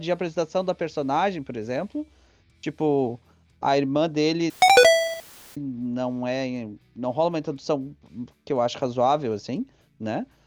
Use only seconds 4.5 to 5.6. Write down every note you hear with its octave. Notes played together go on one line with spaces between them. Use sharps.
F#5
G5
B4
E5